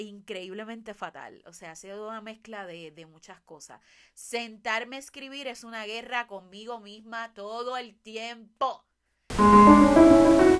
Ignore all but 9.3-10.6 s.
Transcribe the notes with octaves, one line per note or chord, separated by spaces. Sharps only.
G#3
G#3
D4
C#4
E4
C#4
E4
F#4